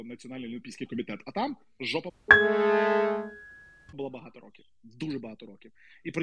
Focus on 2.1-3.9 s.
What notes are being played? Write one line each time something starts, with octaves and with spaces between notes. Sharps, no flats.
G#3 A3 G#4 G#6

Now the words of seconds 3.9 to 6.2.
була багато років, дуже багато років. І про